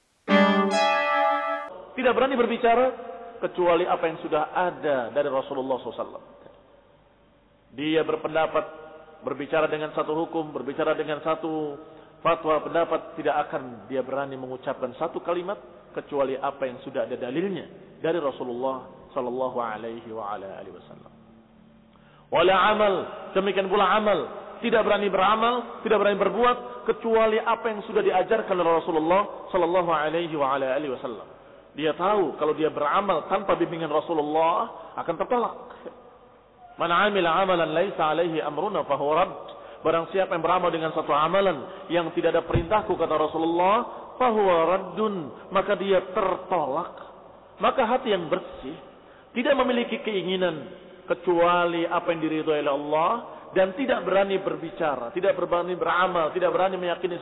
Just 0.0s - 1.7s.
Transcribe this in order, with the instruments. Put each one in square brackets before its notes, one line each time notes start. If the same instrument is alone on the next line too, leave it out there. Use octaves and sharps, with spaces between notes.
[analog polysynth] G3 G#3 [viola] D4
[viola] D4 [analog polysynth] E5 G#5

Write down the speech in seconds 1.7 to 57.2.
Tidak berani berbicara kecuali apa yang sudah ada dari Rasulullah SAW. Dia berpendapat, berbicara dengan satu hukum, berbicara dengan satu fatwa pendapat, tidak akan dia berani mengucapkan satu kalimat kecuali apa yang sudah ada dalilnya dari Rasulullah sallallahu alaihi wa ala alihi wasallam. Wala amal, demikian pula amal, tidak berani beramal, tidak berani berbuat kecuali apa yang sudah diajarkan oleh Rasulullah sallallahu alaihi wa ala alihi wasallam. Dia tahu kalau dia beramal tanpa bimbingan Rasulullah akan tertolak. Man amila amalan laisa alaihi amruna fahuwa rad. Barang siapa yang beramal dengan satu amalan yang tidak ada perintahku kata Rasulullah, fahuwa raddun, maka dia tertolak. Maka hati yang bersih tidak memiliki keinginan kecuali apa yang diridhoi oleh Allah dan tidak berani berbicara, tidak berani beramal, tidak berani meyakini